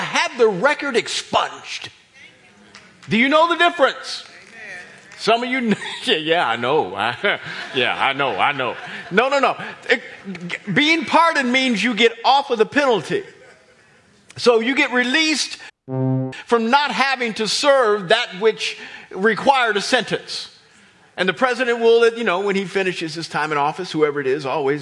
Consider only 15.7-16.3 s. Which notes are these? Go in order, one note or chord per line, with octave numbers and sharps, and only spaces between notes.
C3